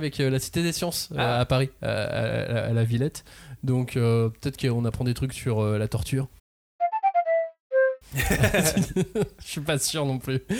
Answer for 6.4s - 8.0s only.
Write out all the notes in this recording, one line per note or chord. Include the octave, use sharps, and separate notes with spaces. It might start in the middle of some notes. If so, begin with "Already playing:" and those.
F5
A5
G5
F5
E5
C5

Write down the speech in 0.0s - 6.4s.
avec euh, la Cité des Sciences euh, Ah. à Paris, à, à- à la Villette. Donc euh, peut-être qu'on apprend des trucs sur euh, la torture.